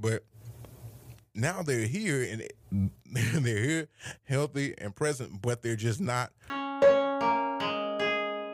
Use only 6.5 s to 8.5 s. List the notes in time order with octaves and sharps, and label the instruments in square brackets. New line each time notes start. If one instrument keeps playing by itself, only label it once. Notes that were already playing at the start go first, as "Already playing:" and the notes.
Already playing: [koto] C#4
[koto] C#4 [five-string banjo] C#5
[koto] A#3
G#3
G#4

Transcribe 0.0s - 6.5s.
But now they're here and they're here healthy and present, but they're just not